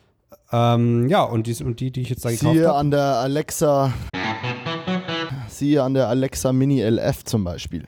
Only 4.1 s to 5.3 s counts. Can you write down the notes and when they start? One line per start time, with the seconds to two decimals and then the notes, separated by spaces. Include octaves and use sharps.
4.14 F#2
4.23 A2
4.44 B2
4.66 E3
4.88 F#3
5.09 E3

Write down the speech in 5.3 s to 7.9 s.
siehe an der Alexa Mini LF zum Beispiel.